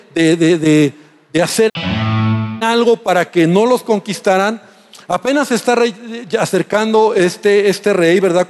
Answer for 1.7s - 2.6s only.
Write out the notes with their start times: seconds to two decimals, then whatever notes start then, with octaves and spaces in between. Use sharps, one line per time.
1.77 E3
1.83 F#2
1.89 A2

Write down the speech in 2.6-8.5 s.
algo para que no los conquistaran, apenas está acercando este, este rey, ¿verdad?